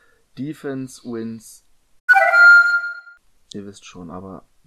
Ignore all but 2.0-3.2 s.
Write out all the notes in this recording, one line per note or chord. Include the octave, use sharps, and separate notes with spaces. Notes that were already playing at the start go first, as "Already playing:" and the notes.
F#6
G5
E5
F5
F6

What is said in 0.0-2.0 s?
Defense wins,